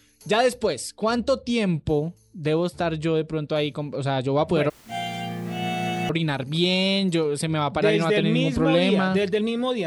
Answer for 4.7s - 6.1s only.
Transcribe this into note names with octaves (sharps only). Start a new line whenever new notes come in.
A#2 F3 G#3 F5 G5
E5 F#5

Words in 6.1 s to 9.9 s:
orinar bien, yo se me va a parar y no va a tener ningún problema. día, desde el mismo día.